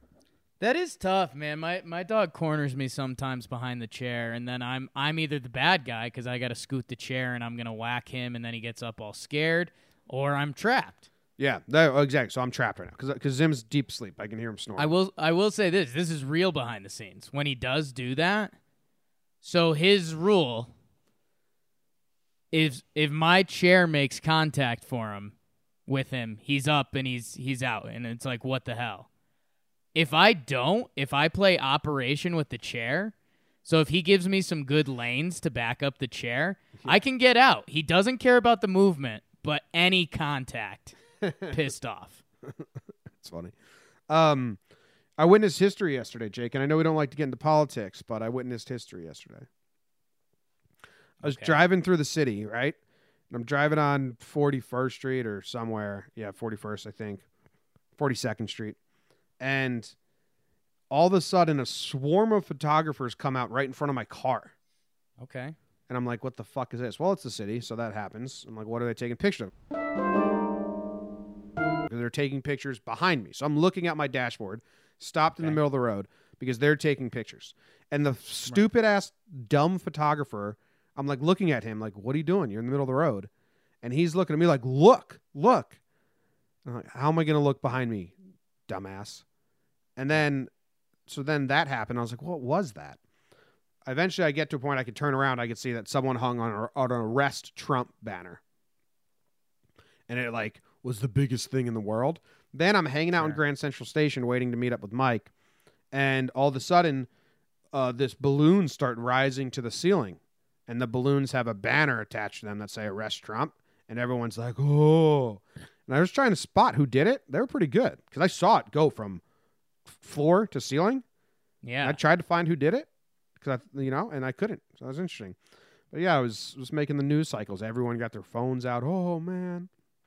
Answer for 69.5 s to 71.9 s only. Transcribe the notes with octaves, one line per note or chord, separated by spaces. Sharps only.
D4 E5
G3 F4 C5
G#3 A3 D#4 G4 D5
D3 D#3 E4 F5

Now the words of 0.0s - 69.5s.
That is tough, man. My my dog corners me sometimes behind the chair, and then I'm I'm either the bad guy because I got to scoot the chair and I'm gonna whack him, and then he gets up all scared, or I'm trapped. Yeah, that, exactly. So I'm trapped right now because uh, Zim's deep sleep. I can hear him snoring. I will I will say this: this is real behind the scenes when he does do that. So his rule is if my chair makes contact for him with him, he's up and he's he's out, and it's like what the hell. If I don't, if I play operation with the chair, so if he gives me some good lanes to back up the chair, I can get out. He doesn't care about the movement, but any contact, pissed off. It's funny. Um, I witnessed history yesterday, Jake, and I know we don't like to get into politics, but I witnessed history yesterday. I was Okay. driving through the city, right? I'm driving on 41st Street or somewhere. Yeah, 41st, I think. 42nd Street. And all of a sudden, a swarm of photographers come out right in front of my car. Okay. And I'm like, what the fuck is this? Well, it's the city, so that happens. I'm like, what are they taking pictures of?